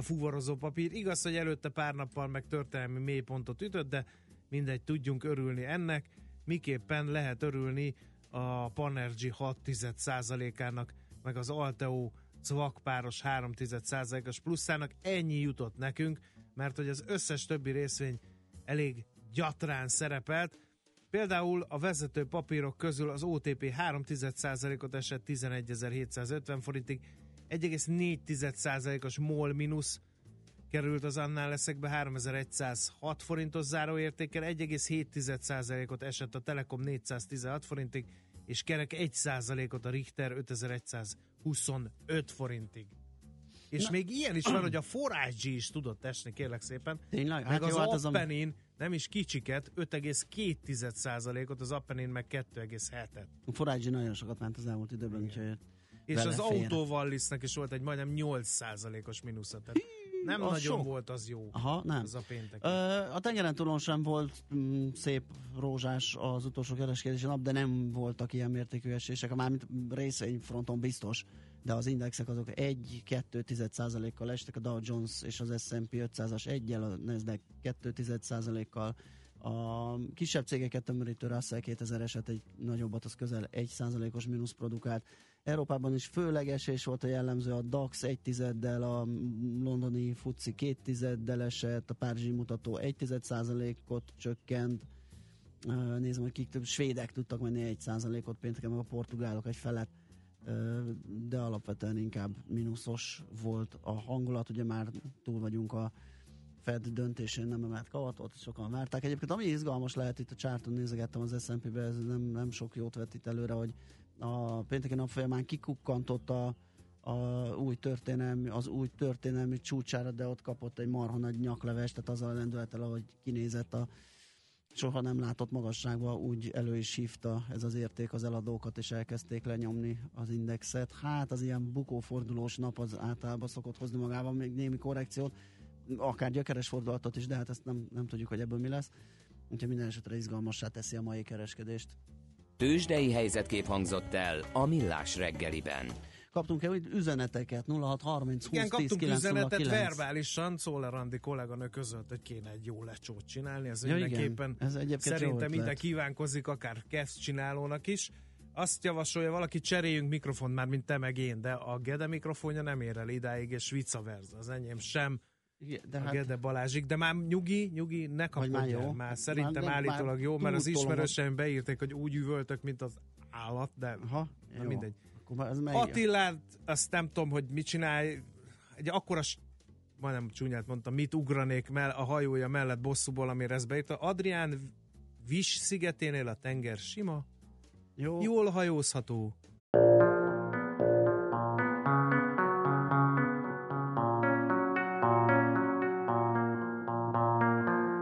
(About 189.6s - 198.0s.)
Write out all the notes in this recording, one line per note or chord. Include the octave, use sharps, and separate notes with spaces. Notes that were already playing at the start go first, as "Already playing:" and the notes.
A#1
F3
A#2
B3
A#1
F3
A#2
B3
C#3
B3
F#3
C#3
C#3
B3
F#3
C#3
A#2
C#4
F#3
F#4
A#2
C#4
F#3
F#4
A#2
A#3
F3
A#2
A#2
A#3
F3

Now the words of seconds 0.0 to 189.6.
fuvarozó papír. Igaz, hogy előtte pár nappal meg történelmi mélypontot ütött, de mindegy, tudjunk örülni ennek. Miképpen lehet örülni a Panergy 6% ának meg az Alteo Cvak páros 3 as plusszának. Ennyi jutott nekünk, mert hogy az összes többi részvény elég gyatrán szerepelt. Például a vezető papírok közül az OTP 3% ot esett 11.750 forintig, 1,4%-os MOL mínusz került az annál leszekbe 3106 forintos záróértékkel, 1,7%-ot esett a Telekom 416 forintig, és kerek 1%-ot a Richter 5125 forintig. És Na. még ilyen is van, hogy a Forage is tudott esni, kérlek szépen. Tényleg? Meg hát az jó, hát Appenin nem is kicsiket, 5,2%-ot, az Appenin meg 2,7-et. A Forage nagyon sokat ment az elmúlt időben, úgyhogy és az autóvallisznek is volt egy majdnem 8%-os mínusza. Tehát nem az nagyon sok. volt az jó. Aha, nem. Az a péntek. A tengeren túlon sem volt m, mm, szép rózsás az utolsó kereskedési nap, de nem voltak ilyen mértékű esések. Mármint részvényfronton biztos, de az indexek azok 1-2 kal estek, a Dow Jones és az S&P 500-as 1 a Nasdaq 2 kal a kisebb cégeket tömörítő Russell 2000 eset egy nagyobbat, az közel 1 os mínusz produkált. Európában is főleg esés volt a jellemző, a DAX 1 tizeddel, a londoni FUCI 2 tizeddel esett, a párizsi mutató 1% ot csökkent, nézem, hogy kik több, svédek tudtak menni 1% ot pénteken, meg a portugálok egy felett, de alapvetően inkább mínuszos volt a hangulat, ugye már túl vagyunk a Fed döntésén nem emelt kavatot, sokan várták. Egyébként ami izgalmas lehet, itt a csárton nézegettem az S&P-be, ez nem, nem sok jót vett itt előre, hogy a pénteki nap folyamán kikukkantott a, a új történelmi, az új történelmi csúcsára, de ott kapott egy marha nagy nyaklevest, tehát azzal a lendülettel, ahogy kinézett a soha nem látott magasságba, úgy elő is hívta ez az érték az eladókat, és elkezdték lenyomni az indexet. Hát az ilyen bukófordulós nap az általában szokott hozni magában még némi korrekciót, akár gyökeres fordulatot is, de hát ezt nem, nem tudjuk, hogy ebből mi lesz. Úgyhogy minden esetre izgalmassá teszi a mai kereskedést. Tőzsdei helyzetkép hangzott el a Millás reggeliben. Kaptunk-e üzeneteket? 0630 20 Igen, 10 kaptunk üzenetet 9. verbálisan, Szóler Andi kolléganő között, hogy kéne egy jó lecsót csinálni. Ez ja, mindenképpen igen. Ez szerintem minden kívánkozik, akár kezd csinálónak is. Azt javasolja valaki, cseréljünk mikrofon már, mint te meg én, de a Gede mikrofonja nem ér el idáig, és vice versa. Az enyém sem igen, de hát... Gede Balázsik, de már nyugi, nyugi, ne kapod már, jó. már szerintem már, állítólag már jó, mert az ismerőseim beírták, hogy úgy üvöltök, mint az állat, de Aha, na, mindegy. Attilát, azt nem tudom, hogy mit csinál, egy akkora majdnem csúnyát mondtam, mit ugranék mell a hajója mellett bosszúból, amire ezt beírta. Adrián Vis szigeténél a tenger sima, jó. jól hajózható,